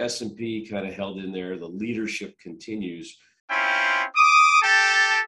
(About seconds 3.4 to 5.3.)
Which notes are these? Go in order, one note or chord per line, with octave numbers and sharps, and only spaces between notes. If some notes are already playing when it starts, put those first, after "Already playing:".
C4 C#4 E4 F4 G5
D6 D#6
G4 A4 G5 A5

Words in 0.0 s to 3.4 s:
S&P kind of held in there. The leadership continues